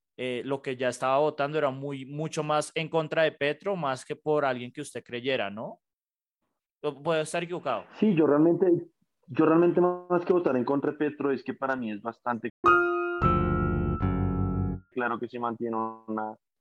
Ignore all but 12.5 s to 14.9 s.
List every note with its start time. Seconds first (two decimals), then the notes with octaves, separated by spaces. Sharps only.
12.64 F4 D#6 F6
13.22 F#1 D2 F3 E6
14.00 G1 F#2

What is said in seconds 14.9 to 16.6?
claro que se mantiene una,